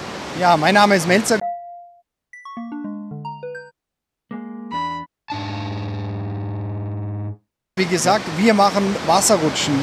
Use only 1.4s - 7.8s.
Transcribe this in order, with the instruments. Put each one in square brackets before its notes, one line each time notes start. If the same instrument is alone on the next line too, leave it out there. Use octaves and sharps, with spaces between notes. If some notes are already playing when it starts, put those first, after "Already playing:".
[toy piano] F5
[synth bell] B6
C#6
A#3
D4
G#3
D3
A#5
B4
G6
[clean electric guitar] G#3 A#3
[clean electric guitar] E2 D4 [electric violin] B5
[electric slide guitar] G#2 D4 A5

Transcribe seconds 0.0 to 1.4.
Ja, mein Name ist Melzer.